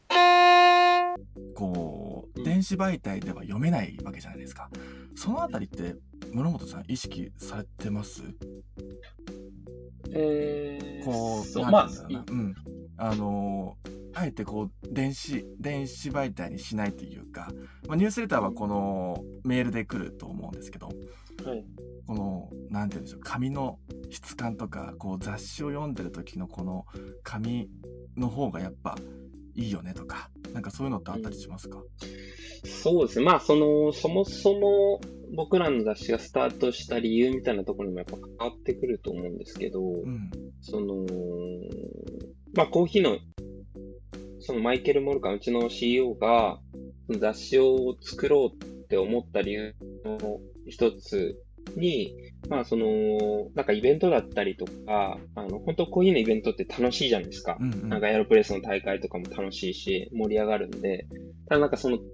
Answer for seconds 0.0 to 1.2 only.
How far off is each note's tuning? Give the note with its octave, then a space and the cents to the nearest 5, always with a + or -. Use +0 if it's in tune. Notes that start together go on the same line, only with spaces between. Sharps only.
F4 +25